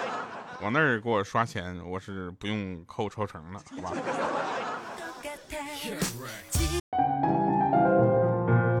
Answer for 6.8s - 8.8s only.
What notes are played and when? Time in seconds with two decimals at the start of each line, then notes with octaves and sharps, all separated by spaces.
6.93 F#5
6.98 C#3 G5
7.23 E3 G3 G#5
7.48 C#3 A5
7.61 G5
7.73 E3 G3 F5
7.85 C5
7.98 A#2
8.22 F3
8.48 A#2